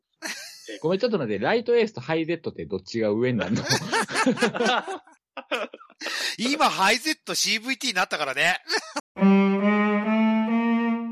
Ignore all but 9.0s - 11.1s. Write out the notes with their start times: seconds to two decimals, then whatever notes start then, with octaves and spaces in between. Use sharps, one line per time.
9.18 G3
9.62 G#3
10.06 A3
10.50 A#3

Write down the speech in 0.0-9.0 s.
う。ごめん、ちょっと待って、ライトエースとハイゼットってどっちが上になるの？今、ハイゼット CVT になったからね。